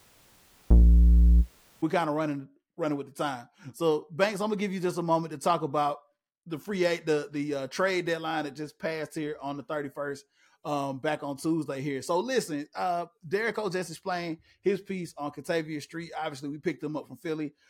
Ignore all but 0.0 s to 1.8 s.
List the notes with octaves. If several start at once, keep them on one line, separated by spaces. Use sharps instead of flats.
A#1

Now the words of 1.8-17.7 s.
we're kind of running running with the time. So, Banks, I'm gonna give you just a moment to talk about the free eight, the the uh, trade deadline that just passed here on the 31st, um, back on Tuesday here. So, listen, uh, Derek O just explained his piece on Kentavius Street. Obviously, we picked him up from Philly,